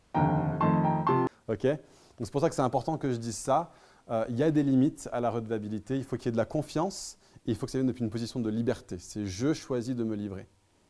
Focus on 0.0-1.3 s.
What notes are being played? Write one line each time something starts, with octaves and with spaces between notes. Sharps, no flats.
F1 D#2 D3 G5 A#5
F2 D#3 A3 A5 C6
G5 A#5
C3 F3 A5 C6